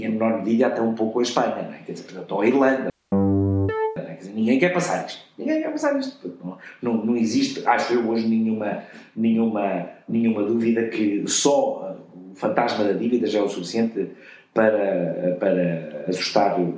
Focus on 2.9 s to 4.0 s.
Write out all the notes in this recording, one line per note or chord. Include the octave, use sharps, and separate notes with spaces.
G2
A4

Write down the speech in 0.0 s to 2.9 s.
em menor medida, até um pouco a Espanha, não é? quer dizer, portanto, ou a Irlanda.